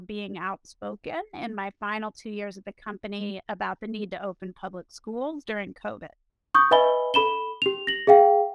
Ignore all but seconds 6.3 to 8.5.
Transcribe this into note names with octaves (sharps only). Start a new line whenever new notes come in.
C#6 D#6 G6
B4 D#5 E5 G#5 B5 G7
A4 B5 E7 G7
G4 F7
A#6 F#7
G#4 E5 F5 G5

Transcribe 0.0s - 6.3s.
being outspoken in my final two years at the company about the need to open public schools during COVID.